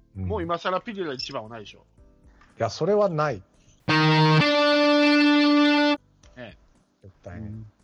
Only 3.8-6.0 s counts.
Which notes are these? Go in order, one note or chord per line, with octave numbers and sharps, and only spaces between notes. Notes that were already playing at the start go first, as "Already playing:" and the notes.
D#3 D#4
D4 D5